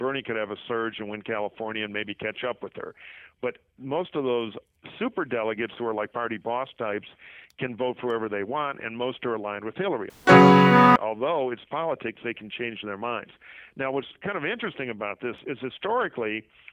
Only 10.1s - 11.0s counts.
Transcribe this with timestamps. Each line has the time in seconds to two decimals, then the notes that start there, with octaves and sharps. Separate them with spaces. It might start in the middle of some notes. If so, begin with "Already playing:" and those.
10.27 C#3 F#3 B3 C#4 F#4
10.70 B3